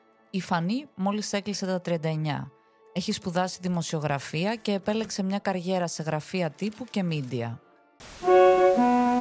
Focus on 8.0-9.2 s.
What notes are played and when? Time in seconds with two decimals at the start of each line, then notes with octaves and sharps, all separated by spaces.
8.24 F#4 C#5
8.76 B3